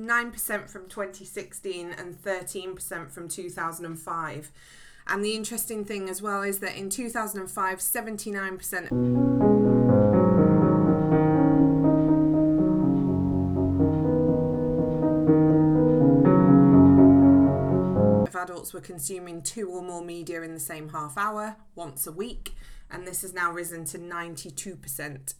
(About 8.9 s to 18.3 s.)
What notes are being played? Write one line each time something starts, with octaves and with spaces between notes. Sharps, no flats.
B2
C#4
G#3
B2
G#2
F#3
D#3
F#3
D#3
D#3
C#4
D#3
D#4
D#4
D#4
F#3
C#3
F#2
F#2
F#2
D#3
B3
D#3
B3
D#3
D#4
D#3
D#3
B3
C#3
F#3
C#3
F#2
F#2
C#4
C#3
F#3
G#2